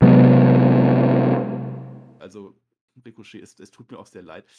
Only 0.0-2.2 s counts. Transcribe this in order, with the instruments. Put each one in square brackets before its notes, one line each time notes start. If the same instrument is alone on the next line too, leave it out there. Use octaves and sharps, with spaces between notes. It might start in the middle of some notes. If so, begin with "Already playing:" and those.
[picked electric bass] C3 F#3 G#3 B3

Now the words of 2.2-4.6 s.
Also Ricochet, ist, es tut mir auch sehr leid.